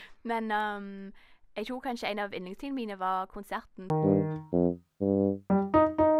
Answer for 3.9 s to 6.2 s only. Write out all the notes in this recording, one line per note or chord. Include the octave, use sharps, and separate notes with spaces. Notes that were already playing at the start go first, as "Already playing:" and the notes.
Already playing: D#3
G2
F2
G2
G3
D#4
D#4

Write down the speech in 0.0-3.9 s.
Men um, jeg tror kanskje en av yndlingstingene mine var konserten